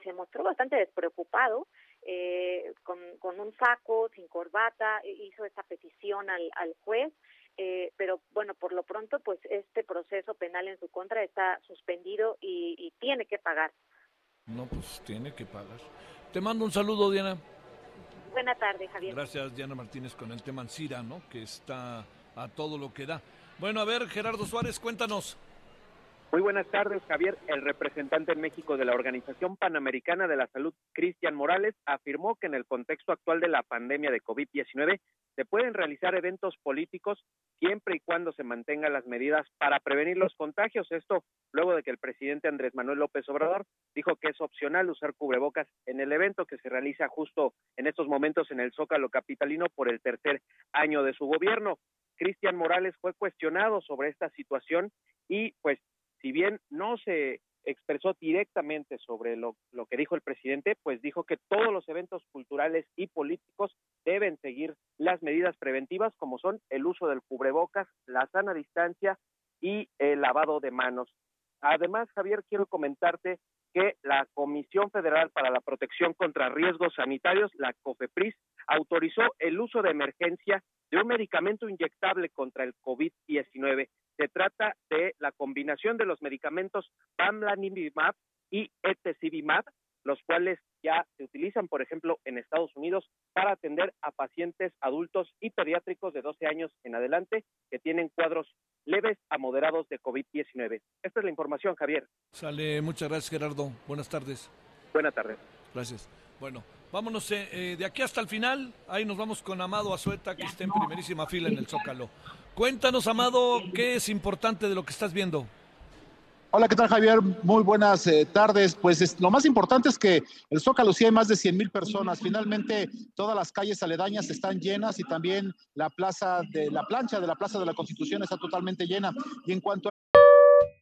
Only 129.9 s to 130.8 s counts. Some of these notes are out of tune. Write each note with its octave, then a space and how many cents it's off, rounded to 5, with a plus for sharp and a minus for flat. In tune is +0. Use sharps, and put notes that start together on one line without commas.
B4 +0 D5 -30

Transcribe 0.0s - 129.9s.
se mostró bastante despreocupado eh, con, con, un saco, sin corbata, e hizo esta petición al, al juez, eh, pero bueno, por lo pronto, pues este proceso penal en su contra está suspendido y, y tiene que pagar. No, pues tiene que pagar. Te mando un saludo, Diana. Buenas tardes, Javier. Gracias, Diana Martínez, con el tema Ancira, ¿no? Que está a todo lo que da. Bueno, a ver, Gerardo Suárez, cuéntanos. Muy buenas tardes, Javier. El representante en México de la Organización Panamericana de la Salud, Cristian Morales, afirmó que en el contexto actual de la pandemia de COVID-19 se pueden realizar eventos políticos siempre y cuando se mantengan las medidas para prevenir los contagios. Esto luego de que el presidente Andrés Manuel López Obrador dijo que es opcional usar cubrebocas en el evento que se realiza justo en estos momentos en el Zócalo Capitalino por el tercer año de su gobierno. Cristian Morales fue cuestionado sobre esta situación y pues si bien no se expresó directamente sobre lo, que dijo el presidente, pues dijo que todos los eventos culturales y políticos deben seguir las medidas preventivas como son el uso del cubrebocas, la sana distancia y el lavado de manos. Además, Javier, quiero comentarte que la Comisión Federal para la Protección contra Riesgos Sanitarios, la COFEPRIS, autorizó el uso de emergencia de un medicamento inyectable contra el COVID-19. Se trata de la combinación de los medicamentos Pamlanimab y Etesivimab, los cuales ya se utilizan, por ejemplo, en Estados Unidos para atender a pacientes adultos y pediátricos de 12 años en adelante que tienen cuadros leves a moderados de COVID-19. Esta es la información, Javier. Sale, muchas gracias, Gerardo. Buenas tardes. Buenas tardes. Gracias. Bueno, vámonos eh, eh, de aquí hasta el final. Ahí nos vamos con Amado Azueta, que está en primerísima fila en el Zócalo. Cuéntanos, Amado, qué es importante de lo que estás viendo. Hola, ¿qué tal Javier? Muy buenas eh, tardes. Pues lo más importante es que el Zócalo sí hay más de 100 mil personas. Finalmente todas las calles aledañas están llenas y también la plaza de la plancha de la Plaza de la Constitución está totalmente llena. Y en cuanto